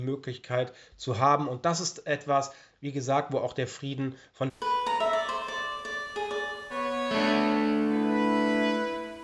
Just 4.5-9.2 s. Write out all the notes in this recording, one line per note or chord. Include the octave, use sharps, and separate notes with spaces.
B4
A#5
E5
D5
C5
D5
D5
G#4
D5
B3 C#5
A3 D4
E4 B4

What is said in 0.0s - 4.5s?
Möglichkeit zu haben. Und das ist etwas, wie gesagt, wo auch der Frieden von